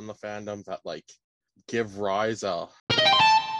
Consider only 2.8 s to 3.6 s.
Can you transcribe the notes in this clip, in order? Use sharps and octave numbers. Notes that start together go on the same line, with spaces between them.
A#4
D#5
G5
C6
A5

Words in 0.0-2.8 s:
in the fandom that like give rise a